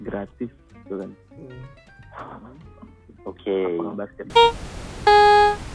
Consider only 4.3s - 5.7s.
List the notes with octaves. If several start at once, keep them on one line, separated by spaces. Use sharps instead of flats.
A#4
G#4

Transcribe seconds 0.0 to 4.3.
gratis gitu kan Mm. Oke. lapangan basket